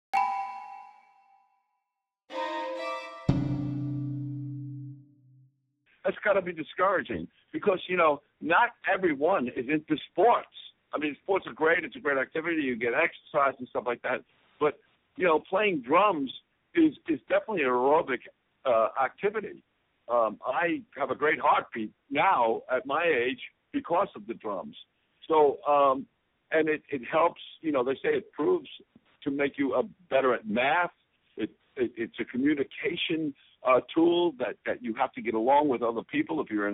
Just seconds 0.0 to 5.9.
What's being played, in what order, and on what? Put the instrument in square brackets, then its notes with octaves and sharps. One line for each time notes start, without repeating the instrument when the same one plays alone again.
[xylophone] G5 G#5 B5
[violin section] D#4 E4 C5
E5 D6
[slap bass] C3 F#3 D4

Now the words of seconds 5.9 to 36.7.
that's got to be discouraging because you know not everyone is into sports. I mean, sports are great; it's a great activity. You get exercise and stuff like that. But you know, playing drums is is definitely an aerobic uh, activity. Um, I have a great heartbeat now at my age because of the drums. So, um, and it, it helps. You know, they say it proves to make you a better at math. It, it it's a communication uh, tool that that you have to get along with other people if you're in